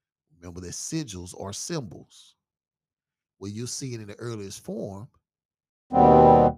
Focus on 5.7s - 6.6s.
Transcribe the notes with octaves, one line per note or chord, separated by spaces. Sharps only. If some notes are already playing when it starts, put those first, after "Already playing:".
D#2 B2 D#3 G3 B3 C4